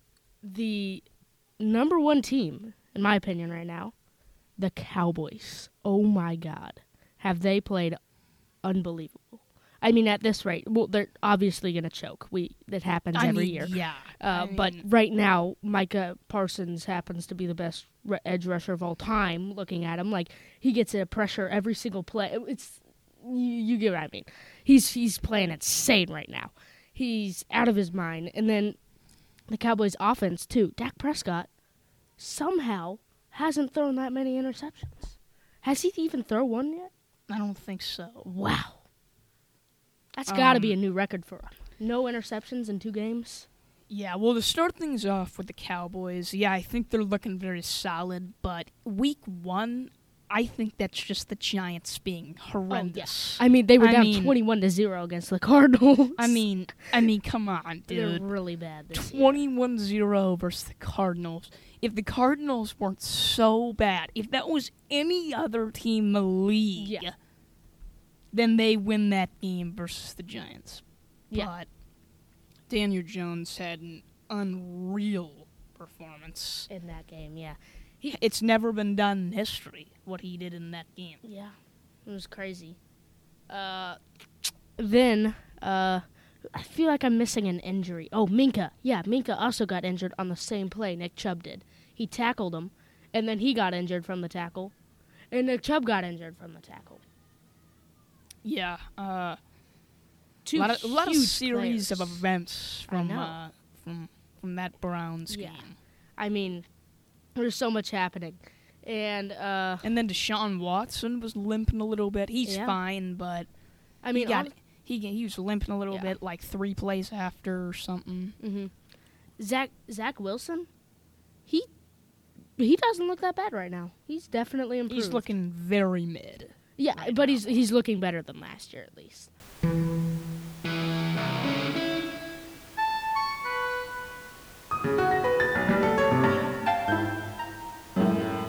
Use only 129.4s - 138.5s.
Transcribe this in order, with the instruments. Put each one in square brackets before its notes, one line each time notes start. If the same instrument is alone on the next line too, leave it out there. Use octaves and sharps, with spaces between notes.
[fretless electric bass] E3
[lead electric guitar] E2 E3
C2
D3 C#4
E4
[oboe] A5
C#6
B4
[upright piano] D#6
C#3
F#4
A#6
B4
A6
B1
G3
A4
C#5
C3
G2
[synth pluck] F5 G5 A5
[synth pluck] G#2 E4 [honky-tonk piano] G6
[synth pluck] A#5
[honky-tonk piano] F#2 A2 [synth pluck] F#3 G#3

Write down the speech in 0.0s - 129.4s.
the number one team, in my opinion, right now, the Cowboys. Oh my God, have they played unbelievable? I mean, at this rate, well, they're obviously gonna choke. We that happens I every mean, year. Yeah. Uh, but mean, right now, Micah Parsons happens to be the best edge rusher of all time. Looking at him, like he gets a pressure every single play. It's you, you get what I mean. He's he's playing insane right now. He's out of his mind. And then the Cowboys' offense too. Dak Prescott somehow hasn't thrown that many interceptions. Has he even thrown one yet? I don't think so. Wow, that's got to be a Um, new record for him. No interceptions in two games. Yeah, well, to start things off with the Cowboys, yeah, I think they're looking very solid, but week one, I think that's just the Giants being oh, horrendous. I mean, they were I down mean- twenty-one to zero against the Cardinals. I mean, I mean, come on, dude. they're really bad. This 21-0 versus the Cardinals. If the Cardinals weren't so bad, if that was any other team in the league, Yeah. then they win that game versus the Giants. Yeah. But Daniel Jones had an unreal performance. in that game. Yeah, It's never been done in history what he did in that game. yeah, it was crazy. Uh, then uh, I feel like I'm missing an injury. Oh, Minkah. Yeah, Minkah also got injured on the same play Nick Chubb did. He tackled him, and then he got injured from the tackle, and Nick Chubb got injured from the tackle. Yeah. Uh, Two a lot of, a lot of series of events from uh, from from that Browns Yeah. game. I mean, there's so much happening, and uh, And then Deshaun Watson was limping a little bit. He's Yeah. fine, but I mean, he got hon- he he was limping a little Yeah. bit, like three plays after or something. Mhm. Zach Zach Wilson, he he doesn't look that bad right now. He's definitely improved. He's looking very mid. Yeah, right but now. he's he's looking better than last year at least.